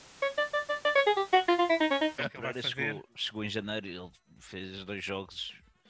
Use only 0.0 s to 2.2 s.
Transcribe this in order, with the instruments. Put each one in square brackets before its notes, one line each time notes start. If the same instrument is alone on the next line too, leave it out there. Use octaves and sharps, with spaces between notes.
[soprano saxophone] C#5
D5
D5
D5
D5
C#5
G#4
G4
F#4
F4
F4
E4
D#4
C#4
D#4